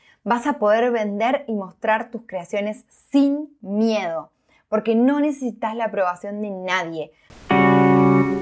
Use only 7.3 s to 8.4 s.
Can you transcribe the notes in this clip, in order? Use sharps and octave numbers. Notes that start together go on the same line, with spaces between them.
C#3 G3 F#4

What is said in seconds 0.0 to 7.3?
Vas a poder vender y mostrar tus creaciones sin miedo, porque no necesitas la aprobación de nadie.